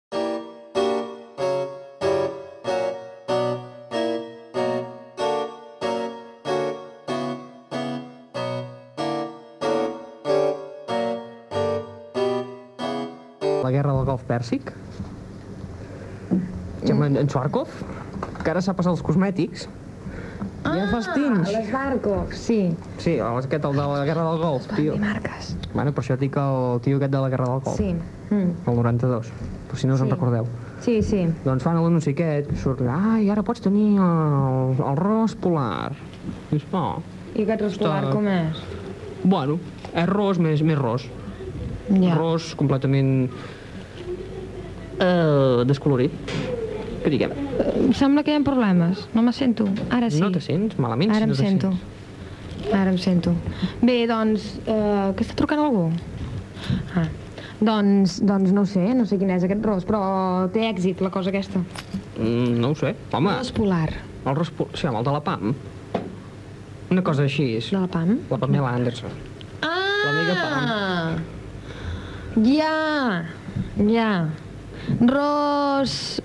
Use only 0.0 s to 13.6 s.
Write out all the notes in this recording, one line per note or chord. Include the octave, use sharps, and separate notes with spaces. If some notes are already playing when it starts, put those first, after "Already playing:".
E3 G3 A#3
A#2 G3 A#3 D4 F#4
C#3 F#3 C#4
F#2 C#3 G3 C#4 E4
A#2 F#3 C#4 F#4
B2 F#3 B3 D4
A#2 A#3 E4
B2 F#3 A#3
D3 A#3 D4 F#4
A#2 F#3 A#3 C#4
D3 A#3 C#4 F#4
C#3 E3 B3 F#4
C#3 E3 B3
B2 F#3 B3
D3 A#3 E4
E2 D3 A#3 C#4 F#4
D3 G3 C#4
A#2 F#3 A#3
G2 D3 A#3
B2 G3 B3
C#3 E3 B3
D3 G3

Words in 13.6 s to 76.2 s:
la guerra del Golf Pèrsic? Mm. en, en Schwarzkopf, que ara s'ha passat els cosmètics. Ah, ja fa els tints. les Barkov, sí. Sí, aquest, el de la guerra del Golf, tio. Marques. Bueno, per això dic el tio aquest de la guerra del Golf. Sí. Mm. El 92, per si no us en Sí. recordeu. Sí, sí. Doncs fan l'anunci aquest, surt, ai, ara pots tenir el, el ros polar. Dius, oh, I aquest escolar Està- com és? bueno, és ros més, més ros. Ja. Ros completament eh, descolorit. Que diguem, Em sembla que hi ha problemes. No me sento. Ara sí. no te sents malament? Ara si em no te sento. sents? Ara em sento. Bé, doncs, eh, que està trucant algú? Ah. Doncs, doncs no sé, no sé quin és aquest ros, però té èxit la cosa aquesta. Mm, no ho sé. Home, Ros polar. el ros polar, sí, home, el de la PAM. Una cosa així és. De la PAM? La Pamela Anderson. Ah! L'amiga Ja, ja. Ros...